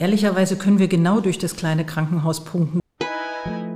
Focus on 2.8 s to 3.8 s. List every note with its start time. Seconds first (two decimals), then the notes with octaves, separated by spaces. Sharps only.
3.01 D#4 E4 B4 D#5 G#5
3.45 F3 F#3 A3